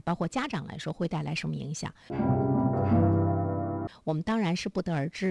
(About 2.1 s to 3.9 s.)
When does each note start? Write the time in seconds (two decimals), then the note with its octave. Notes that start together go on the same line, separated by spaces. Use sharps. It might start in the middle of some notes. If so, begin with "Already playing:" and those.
Already playing: C#2
2.18 C3 G3
2.37 C#2
2.54 C3 G3
2.73 G2
2.91 E3 G3 A#3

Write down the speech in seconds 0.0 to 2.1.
包括家长来说会带来什么影响？